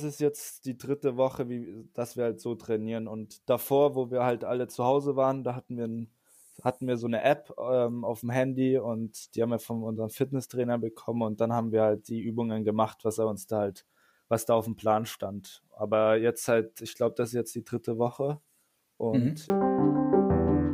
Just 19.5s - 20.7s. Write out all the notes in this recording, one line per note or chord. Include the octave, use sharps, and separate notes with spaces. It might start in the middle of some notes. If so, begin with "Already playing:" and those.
Already playing: G3
C4
D3
C4
G3
E2
D3